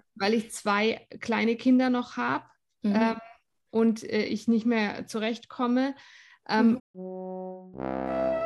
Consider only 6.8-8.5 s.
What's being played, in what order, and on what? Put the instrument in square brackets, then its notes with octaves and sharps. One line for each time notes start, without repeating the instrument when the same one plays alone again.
[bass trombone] F#3
C2
[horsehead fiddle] E5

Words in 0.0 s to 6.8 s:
Weil ich zwei kleine Kinder noch habe mhm. ähm, und äh, ich nicht mehr zurechtkomme. Ähm, mhm.